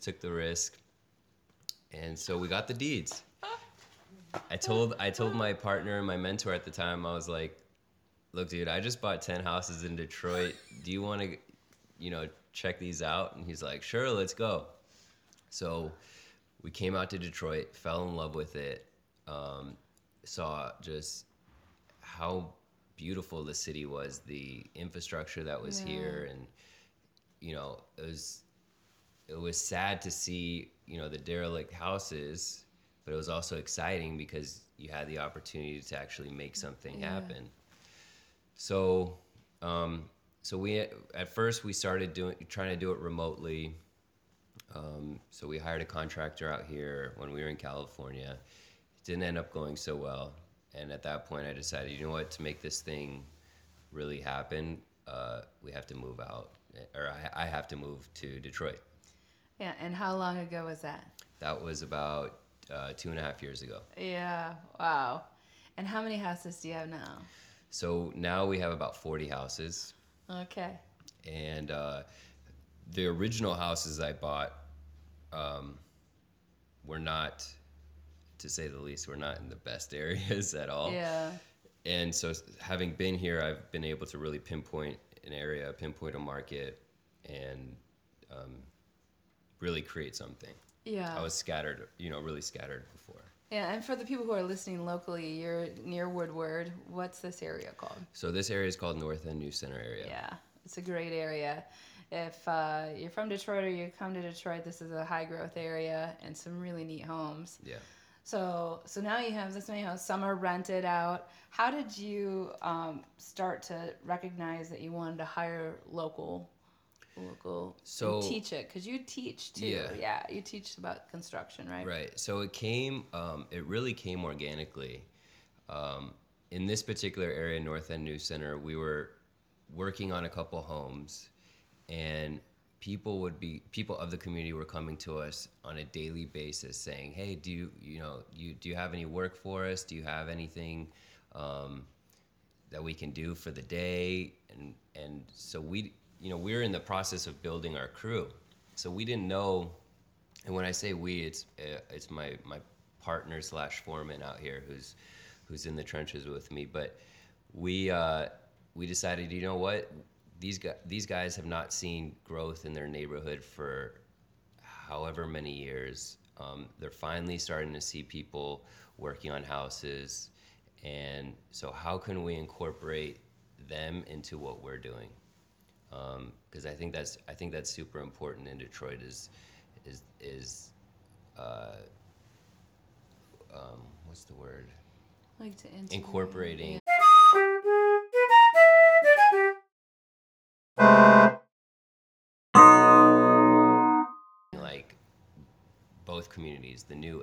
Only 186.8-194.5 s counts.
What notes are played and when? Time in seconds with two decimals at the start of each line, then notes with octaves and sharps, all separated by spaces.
186.87 F5
187.00 D#6
187.34 G4
187.64 G#4
188.13 B4
188.29 A#5
188.54 E5
189.03 D5
189.17 G#5
189.32 G4
190.79 C3 G#3 A3 B4 C5
192.55 B1 B3 D#4 C6 D#6